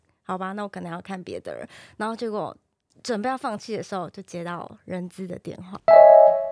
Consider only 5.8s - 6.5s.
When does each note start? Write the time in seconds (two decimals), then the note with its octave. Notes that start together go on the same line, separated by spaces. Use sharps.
5.88 E5
5.91 G#5
5.93 D#5
5.96 C#5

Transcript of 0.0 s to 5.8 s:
好吧？那我可能要看别的人，然后结果。准备要放弃的时候，就接到人资的电话。